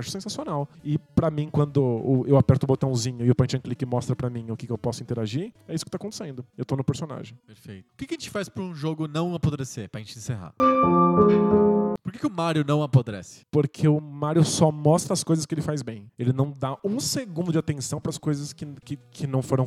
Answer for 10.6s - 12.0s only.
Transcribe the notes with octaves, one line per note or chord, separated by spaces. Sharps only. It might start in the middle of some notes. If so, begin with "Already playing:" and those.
Already playing: C4 D6
F3
G#3
G#3